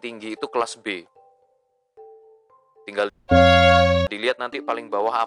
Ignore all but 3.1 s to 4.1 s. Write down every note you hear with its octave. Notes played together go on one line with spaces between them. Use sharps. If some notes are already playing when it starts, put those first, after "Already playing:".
F2 C#5 F5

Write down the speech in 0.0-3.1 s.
tinggi itu kelas B. Tinggal